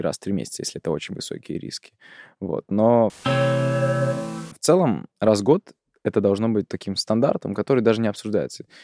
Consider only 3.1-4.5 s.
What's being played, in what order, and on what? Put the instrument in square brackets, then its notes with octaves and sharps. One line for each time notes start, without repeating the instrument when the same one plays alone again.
[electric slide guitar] C3 [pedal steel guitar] E3 A3 C4 [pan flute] C#5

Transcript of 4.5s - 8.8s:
в целом раз в год это должно быть таким стандартом, который даже не обсуждается.